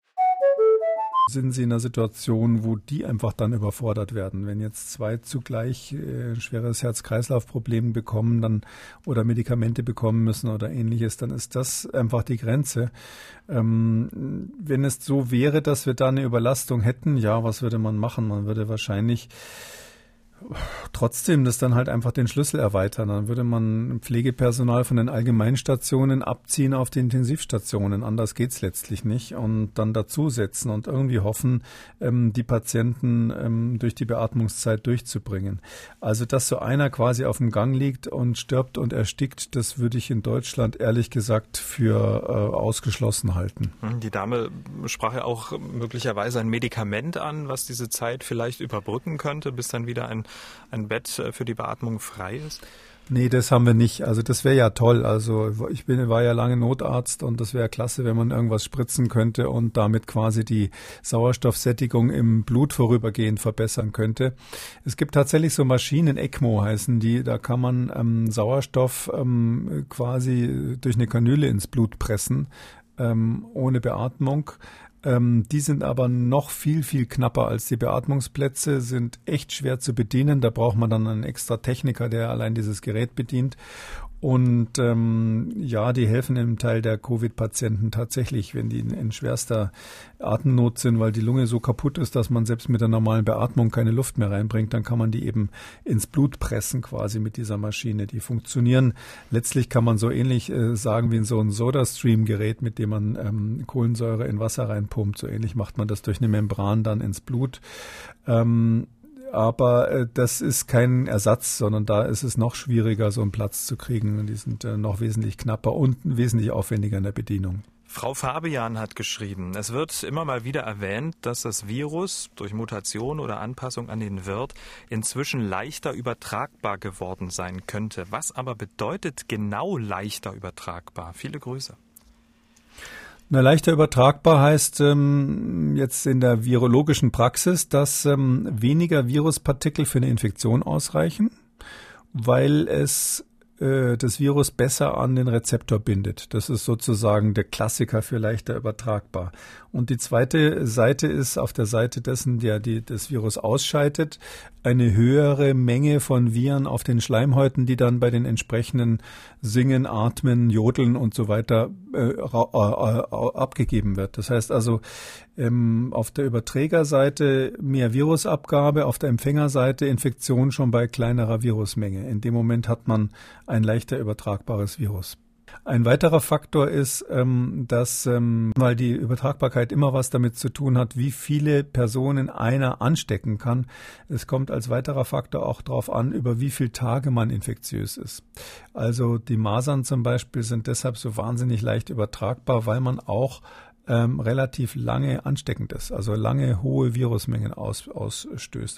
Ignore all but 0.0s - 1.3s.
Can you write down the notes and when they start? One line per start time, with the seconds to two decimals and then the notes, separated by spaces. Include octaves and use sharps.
0.18 F#5
0.41 C#5
0.58 A4
0.81 E5
0.97 A5
1.13 C6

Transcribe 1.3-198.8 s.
sind sie in einer Situation, wo die einfach dann überfordert werden. Wenn jetzt zwei zugleich äh, schweres Herz-Kreislauf-Problem bekommen, dann oder Medikamente bekommen müssen oder ähnliches, dann ist das einfach die Grenze. Ähm, wenn es so wäre, dass wir da eine Überlastung hätten, ja, was würde man machen? Man würde wahrscheinlich Trotzdem, das dann halt einfach den Schlüssel erweitern. Dann würde man Pflegepersonal von den Allgemeinstationen abziehen auf die Intensivstationen. Anders geht's letztlich nicht. Und dann dazusetzen und irgendwie hoffen, ähm, die Patienten ähm, durch die Beatmungszeit durchzubringen. Also, dass so einer quasi auf dem Gang liegt und stirbt und erstickt, das würde ich in Deutschland ehrlich gesagt für äh, ausgeschlossen halten. Hm, die Dame sprach ja auch möglicherweise ein Medikament an, was diese Zeit vielleicht überbrücken könnte, bis dann wieder ein ein Bett äh, für die Beatmung frei ist? Nee, das haben wir nicht. Also das wäre ja toll. Also ich bin, war ja lange Notarzt und das wäre klasse, wenn man irgendwas spritzen könnte und damit quasi die Sauerstoffsättigung im Blut vorübergehend verbessern könnte. Es gibt tatsächlich so Maschinen, ECMO heißen die, da kann man ähm, Sauerstoff ähm, quasi durch eine Kanüle ins Blut pressen ähm, ohne Beatmung. Ähm, die sind aber noch viel, viel knapper als die Beatmungsplätze, sind echt schwer zu bedienen. Da braucht man dann einen extra Techniker, der allein dieses Gerät bedient. Und ähm, ja, die helfen im Teil der Covid-Patienten tatsächlich, wenn die in, in, schwerster Atemnot sind, weil die Lunge so kaputt ist, dass man selbst mit der normalen Beatmung keine Luft mehr reinbringt, dann kann man die eben ins Blut pressen quasi mit dieser Maschine. Die funktionieren. Letztlich kann man so ähnlich äh, sagen wie in so ein Soda-Stream-Gerät, mit dem man ähm, Kohlensäure in Wasser reinpumpt. So ähnlich macht man das durch eine Membran dann ins Blut. Ähm, aber äh, das ist kein Ersatz, sondern da ist es noch schwieriger, so einen Platz zu kriegen. Die sind äh, noch wesentlich knapper und wesentlich aufwendiger in der Bedienung. Frau Fabian hat geschrieben, es wird immer mal wieder erwähnt, dass das Virus durch Mutation oder Anpassung an den Wirt inzwischen leichter übertragbar geworden sein könnte. Was aber bedeutet genau leichter übertragbar? Viele Grüße. Na, leichter übertragbar heißt ähm, jetzt in der virologischen Praxis, dass ähm, weniger Viruspartikel für eine Infektion ausreichen, weil es äh, das Virus besser an den Rezeptor bindet. Das ist sozusagen der Klassiker für leichter übertragbar. Und die zweite Seite ist auf der Seite dessen, der die, das Virus ausscheidet, eine höhere Menge von Viren auf den Schleimhäuten, die dann bei den entsprechenden Singen, Atmen, Jodeln und so weiter äh, äh, abgegeben wird. Das heißt also, ähm, auf der Überträgerseite mehr Virusabgabe, auf der Empfängerseite Infektion schon bei kleinerer Virusmenge. In dem Moment hat man ein leichter übertragbares Virus. Ein weiterer Faktor ist, ähm, dass, ähm, weil die Übertragbarkeit immer was damit zu tun hat, wie viele Personen einer anstecken kann. Es kommt als weiterer Faktor auch darauf an, über wie viele Tage man infektiös ist. Also die Masern zum Beispiel sind deshalb so wahnsinnig leicht übertragbar, weil man auch ähm, relativ lange ansteckend ist, also lange hohe Virusmengen aus, ausstößt.